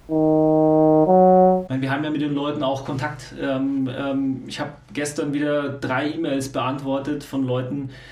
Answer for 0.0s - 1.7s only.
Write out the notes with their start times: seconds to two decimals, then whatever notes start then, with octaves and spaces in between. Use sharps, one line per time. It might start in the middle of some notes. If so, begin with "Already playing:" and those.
0.11 D#3
1.07 F#3